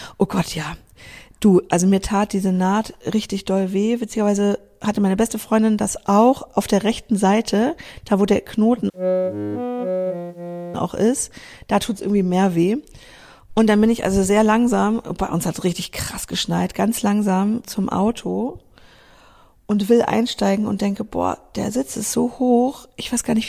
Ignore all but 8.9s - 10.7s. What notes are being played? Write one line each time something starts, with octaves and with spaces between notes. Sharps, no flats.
F#3
G#2
B3
F#3
F3
F3